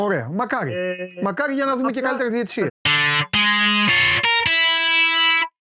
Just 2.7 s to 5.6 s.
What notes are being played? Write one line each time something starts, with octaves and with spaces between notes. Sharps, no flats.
D3
G#3
F4 C#5
A#4
E4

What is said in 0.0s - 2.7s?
Ωραία. Μακάρι. Ε, Μακάρι για να δούμε και καλύτερες διαιτησίες.